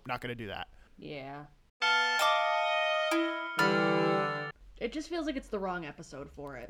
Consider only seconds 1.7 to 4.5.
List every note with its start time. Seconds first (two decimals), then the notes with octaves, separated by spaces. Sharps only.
1.82 B3 F5 A5 F6 C#7 G7
2.19 D#5 F5 A5 D6
3.11 E4
3.59 D3 E3 G3 B5 F6 A6 F7